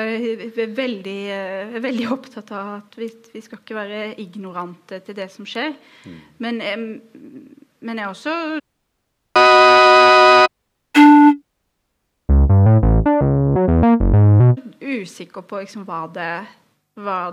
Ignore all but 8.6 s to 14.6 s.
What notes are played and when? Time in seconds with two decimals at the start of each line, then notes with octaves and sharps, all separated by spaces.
9.36 F#4 D#5 B5 D#6
10.95 D4
12.29 C#2
12.49 G2
12.66 A2
12.82 A1
13.06 D4
13.21 C#2
13.56 F#3
13.68 E2
13.83 A#3
14.00 F#1
14.13 G#2
14.40 B2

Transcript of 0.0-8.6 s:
Jeg er veldig, eh, er veldig opptatt av at vi, vi skal ikke være ignorante til det som skjer. Men, men jeg er også